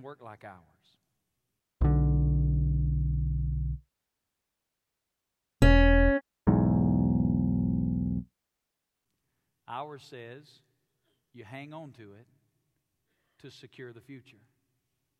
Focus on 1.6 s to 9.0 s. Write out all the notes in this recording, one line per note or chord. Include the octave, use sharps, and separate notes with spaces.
B1 D3
E1 C#4
B1 E2 G#2